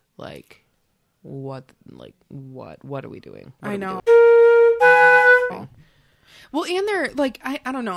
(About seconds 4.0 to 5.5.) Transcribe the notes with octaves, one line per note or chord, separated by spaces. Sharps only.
A#4
B4 G#5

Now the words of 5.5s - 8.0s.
doing? Well, and they're like, I, I don't know.